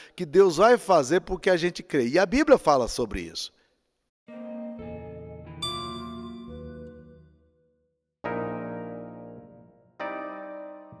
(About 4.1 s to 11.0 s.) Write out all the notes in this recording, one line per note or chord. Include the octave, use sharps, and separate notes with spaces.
A#3 C4 D#5
E2 A#2 C#3 A4 G#5
D#3 E4
F#3 A#3 F4 E5 D6
D#2 B4
A#1 A#2 D#4 E4 A#4
G3 C4 D#4 E4 D5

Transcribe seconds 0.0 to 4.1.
que Deus vai fazer porque a gente crê. E a Bíblia fala sobre isso.